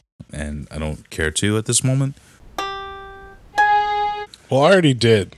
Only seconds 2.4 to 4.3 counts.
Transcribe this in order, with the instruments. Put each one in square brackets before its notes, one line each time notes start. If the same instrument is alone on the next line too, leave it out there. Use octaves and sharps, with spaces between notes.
[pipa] G4
[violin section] G#4 [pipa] G#5